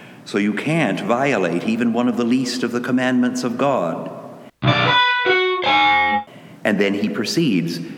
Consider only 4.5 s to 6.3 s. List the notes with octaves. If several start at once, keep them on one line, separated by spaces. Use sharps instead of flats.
B1 D5
B4 B5
F#4
C5 G#5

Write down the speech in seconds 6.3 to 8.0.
And then he proceeds